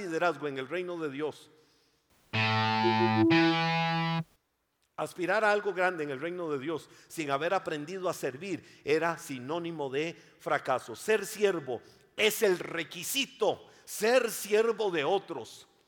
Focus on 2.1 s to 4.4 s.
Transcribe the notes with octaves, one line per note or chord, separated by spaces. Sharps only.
A2
F4
F4
E4
E3